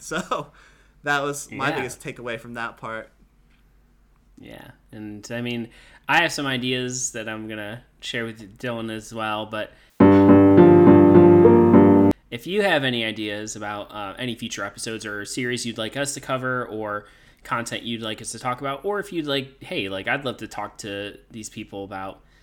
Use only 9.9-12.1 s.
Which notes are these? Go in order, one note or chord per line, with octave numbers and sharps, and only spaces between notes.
G2
G2
F3
G2
F3
A#3
G2